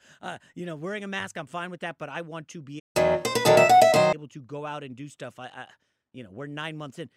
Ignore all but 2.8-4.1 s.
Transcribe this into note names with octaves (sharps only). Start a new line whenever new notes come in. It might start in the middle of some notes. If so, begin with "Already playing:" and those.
E2 D#3 F#3
C5
B4
E2 D#3 F#3 A4
E5
F#5
E5
D#3 F#3 C5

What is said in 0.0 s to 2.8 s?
uh, you know, wearing a mask, I'm fine with that, but I want to be